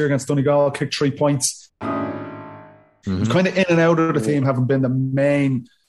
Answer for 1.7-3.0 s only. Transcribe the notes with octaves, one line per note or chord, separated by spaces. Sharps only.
G#1 A2 C#4 D4 D#6